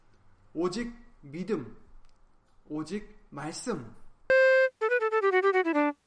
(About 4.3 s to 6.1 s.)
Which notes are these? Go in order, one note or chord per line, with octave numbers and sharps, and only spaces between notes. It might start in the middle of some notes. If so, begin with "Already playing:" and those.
Already playing: C5
A4
B4
A4
A4
G4
F#4
G4
F#4
E4
D4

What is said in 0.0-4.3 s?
오직 믿음, 오직 말씀,